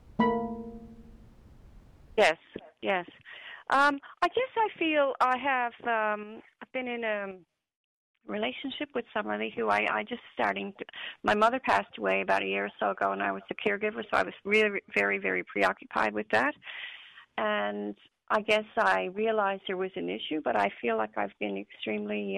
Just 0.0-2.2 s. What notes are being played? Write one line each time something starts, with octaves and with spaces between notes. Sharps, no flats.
A3 A#3 B5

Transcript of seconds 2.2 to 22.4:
Yes, yes. Um, I guess I feel I have. Um, I've been in a relationship with somebody who I, I just starting. To, my mother passed away about a year or so ago, and I was the caregiver, so I was really very very preoccupied with that. And I guess I realized there was an issue, but I feel like I've been extremely